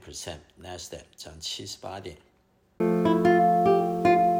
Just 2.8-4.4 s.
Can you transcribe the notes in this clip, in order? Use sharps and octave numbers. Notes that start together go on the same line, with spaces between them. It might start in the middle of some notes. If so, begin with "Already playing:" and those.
Already playing: F3 A3
E4
F4
G4
F4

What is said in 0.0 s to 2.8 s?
percent；NASDAQ 涨七十八点，